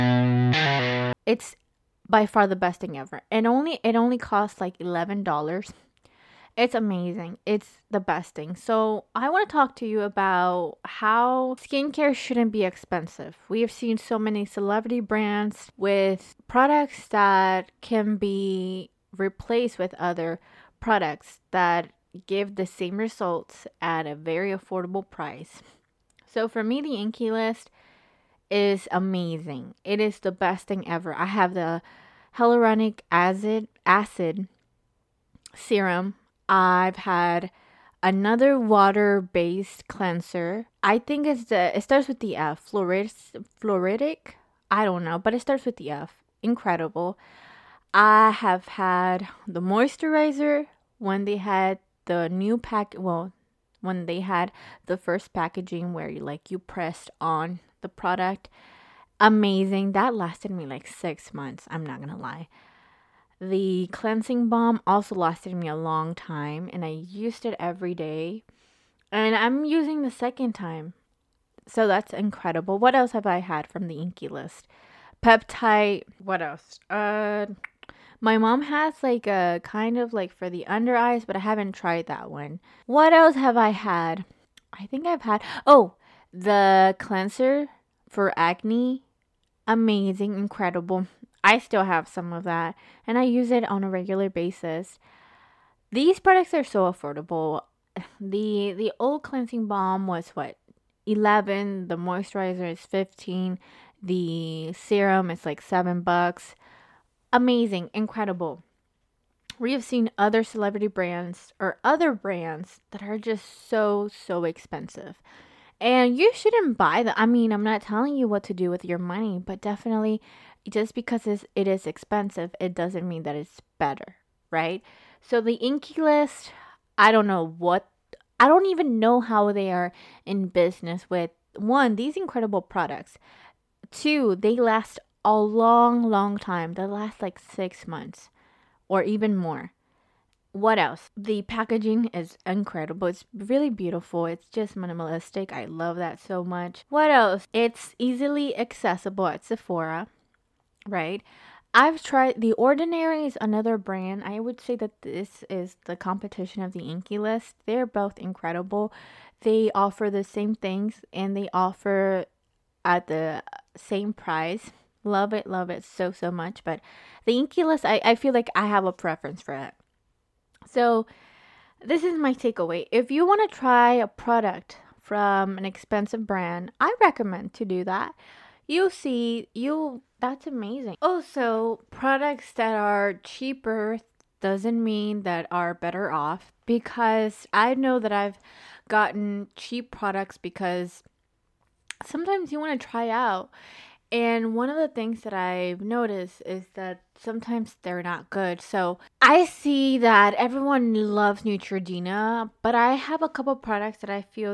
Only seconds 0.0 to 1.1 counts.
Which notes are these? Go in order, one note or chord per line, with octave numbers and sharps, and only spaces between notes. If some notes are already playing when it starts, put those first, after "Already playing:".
Already playing: B2
D#3
C#3
B2